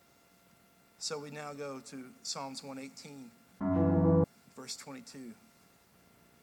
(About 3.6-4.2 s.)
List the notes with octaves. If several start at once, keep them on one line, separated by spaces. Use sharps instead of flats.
F#2
E3
E3
E3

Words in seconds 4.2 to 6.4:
verse 22.